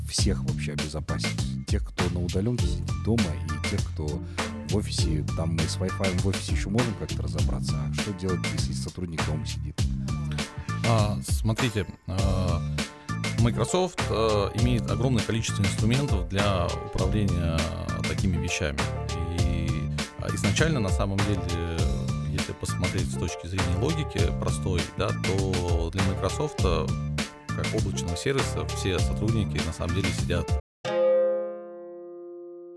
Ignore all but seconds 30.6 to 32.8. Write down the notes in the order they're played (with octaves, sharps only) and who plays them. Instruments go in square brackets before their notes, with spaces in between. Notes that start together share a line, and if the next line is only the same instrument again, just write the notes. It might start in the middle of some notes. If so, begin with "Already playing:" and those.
[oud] F3 G#3